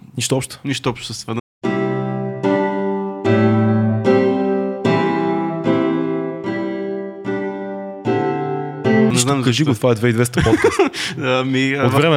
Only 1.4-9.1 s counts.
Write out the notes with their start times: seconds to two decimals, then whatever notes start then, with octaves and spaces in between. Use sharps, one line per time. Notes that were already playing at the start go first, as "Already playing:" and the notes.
1.63 C3 G3 E4 G4
2.43 G3 D4 G4
3.25 A2 G3 E4 G4
4.05 G3 C4 G4
4.84 E3 G3 C4 E4 G4
5.64 E3 C4 E4 G4
6.44 G3 E4 G4
7.25 G3 D4 G4
8.05 D3 C4 E4 G4
8.84 C3 A3 C4 G4